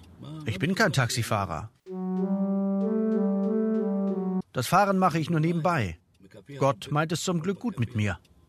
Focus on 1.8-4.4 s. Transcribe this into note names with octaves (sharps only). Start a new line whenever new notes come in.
F#3
G3
A3
G3
A3
G3
F#3